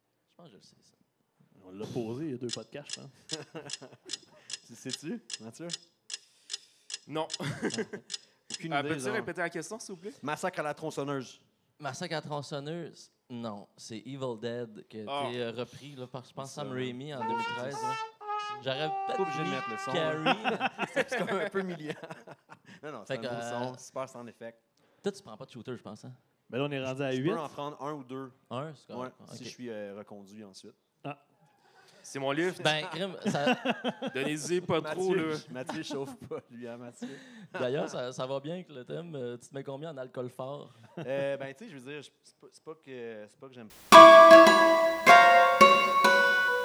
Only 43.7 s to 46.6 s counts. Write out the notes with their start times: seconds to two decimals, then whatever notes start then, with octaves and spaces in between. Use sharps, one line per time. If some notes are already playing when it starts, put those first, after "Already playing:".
43.92 E4 B5 C#6 D6
44.31 E4 C#5
44.47 B5
45.07 C5 C#5 F5 A#5
45.61 C#5
46.04 B4